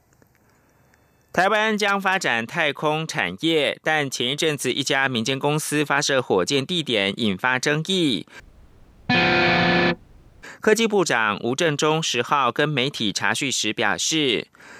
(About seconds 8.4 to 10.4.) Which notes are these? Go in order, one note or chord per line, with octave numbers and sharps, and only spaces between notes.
F3 B3